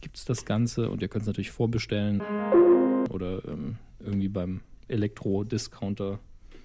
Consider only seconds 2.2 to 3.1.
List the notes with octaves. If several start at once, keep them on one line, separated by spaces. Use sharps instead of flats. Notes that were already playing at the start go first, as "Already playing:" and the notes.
Already playing: G#3
A#3
F4 C5
C4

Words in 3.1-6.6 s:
oder ähm, irgendwie beim Elektro-Discounter